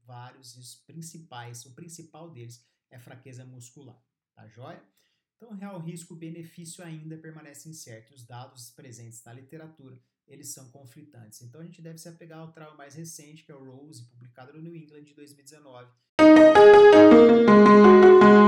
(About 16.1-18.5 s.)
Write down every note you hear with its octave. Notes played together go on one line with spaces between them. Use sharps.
D#4
D#5
G#4
G#4
D#4
A#3
A#3
G#3
G#3
F#4
F#4
G#3